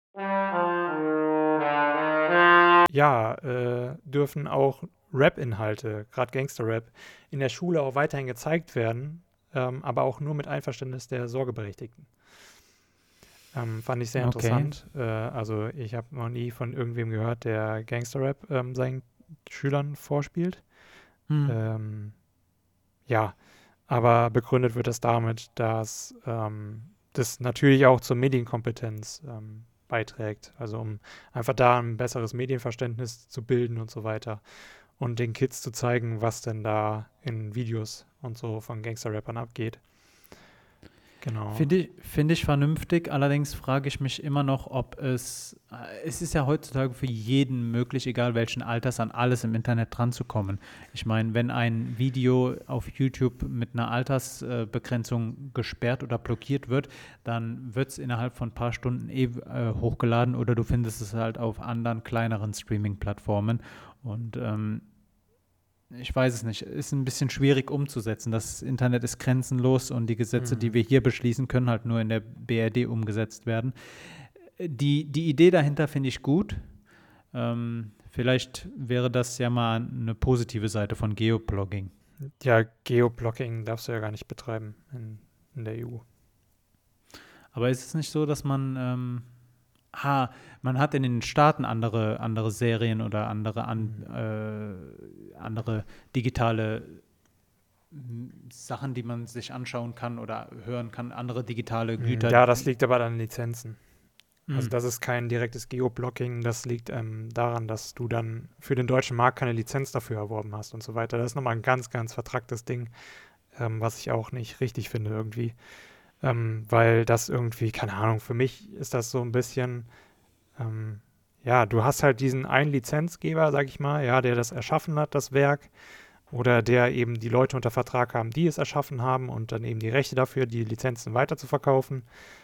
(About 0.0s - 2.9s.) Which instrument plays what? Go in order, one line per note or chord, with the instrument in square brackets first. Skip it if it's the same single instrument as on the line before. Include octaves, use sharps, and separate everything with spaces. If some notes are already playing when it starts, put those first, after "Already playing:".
[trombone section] G3
F3
D#3
D3
D#3
F3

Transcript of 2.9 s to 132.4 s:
ja, äh, dürfen auch Rap-Inhalte, gerade Gangster-Rap, in der Schule auch weiterhin gezeigt werden, ähm, aber auch nur mit Einverständnis der Sorgeberechtigten. Ähm, fand ich sehr interessant. Okay. Äh, also ich habe noch nie von irgendwem gehört, der Gangster-Rap ähm, seinen Schülern vorspielt. Hm. Ähm, ja, aber begründet wird es damit, dass ähm, das natürlich auch zur Medienkompetenz ähm, beiträgt. Also um einfach da ein besseres Medienverständnis zu bilden und so weiter. Und den Kids zu zeigen, was denn da in Videos und so von Gangster-Rappern abgeht. Genau. Finde ich, find ich vernünftig, allerdings frage ich mich immer noch, ob es, äh, es ist ja heutzutage für jeden möglich, egal welchen Alters, an alles im Internet dran zu kommen. Ich meine, wenn ein Video auf YouTube mit einer Altersbegrenzung gesperrt oder blockiert wird, dann wird es innerhalb von ein paar Stunden eh äh, hochgeladen oder du findest es halt auf anderen kleineren Streaming-Plattformen. Und ähm, ich weiß es nicht, ist ein bisschen schwierig umzusetzen. Das Internet ist grenzenlos und die Gesetze, mhm. die wir hier beschließen, können halt nur in der BRD umgesetzt werden. Die, die Idee dahinter finde ich gut. Ähm, Vielleicht wäre das ja mal eine positive Seite von Geoblogging. Ja, Geoblocking darfst du ja gar nicht betreiben in, in der EU. Aber ist es nicht so, dass man, ähm, ah, man hat in den Staaten andere, andere Serien oder andere, an, äh, andere digitale m, Sachen, die man sich anschauen kann oder hören kann, andere digitale Güter. Ja, das liegt aber an Lizenzen. Also Mhm. das ist kein direktes Geoblocking, das liegt ähm, daran, dass du dann für den deutschen Markt keine Lizenz dafür erworben hast und so weiter. Das ist nochmal ein ganz, ganz vertracktes Ding, ähm, was ich auch nicht richtig finde irgendwie. Ähm, weil das irgendwie, keine Ahnung, für mich ist das so ein bisschen, ähm, ja, du hast halt diesen einen Lizenzgeber, sag ich mal, ja, der das erschaffen hat, das Werk, oder der eben die Leute unter Vertrag haben, die es erschaffen haben und dann eben die Rechte dafür, die Lizenzen weiter zu verkaufen.